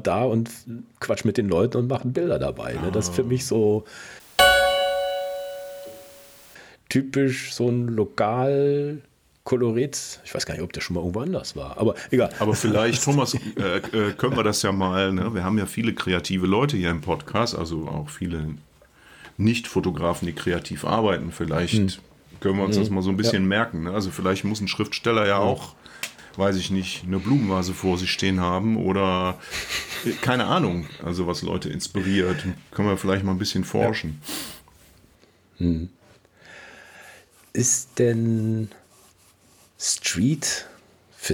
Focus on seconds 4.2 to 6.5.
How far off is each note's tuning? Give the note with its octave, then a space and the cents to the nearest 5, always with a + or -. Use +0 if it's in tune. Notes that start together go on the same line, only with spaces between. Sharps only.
C#5 +20 F#5 +0